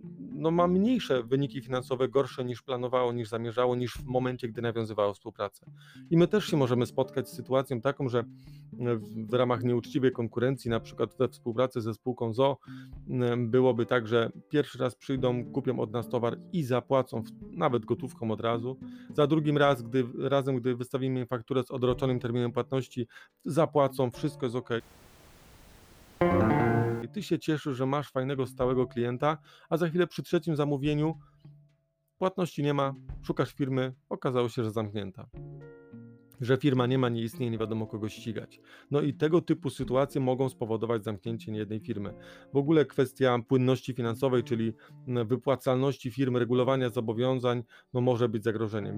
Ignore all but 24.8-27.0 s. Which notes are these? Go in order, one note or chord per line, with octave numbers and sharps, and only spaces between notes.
F3
F#2
A2
D3
A#2